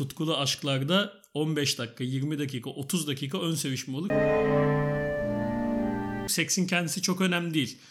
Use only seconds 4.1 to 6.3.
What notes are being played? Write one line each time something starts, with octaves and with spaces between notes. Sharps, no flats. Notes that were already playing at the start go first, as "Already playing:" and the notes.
Already playing: D3 G#3 C4 D#5
D5
A#2 G#3 D4
G4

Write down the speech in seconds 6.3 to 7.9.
Seksin kendisi çok önemli değil.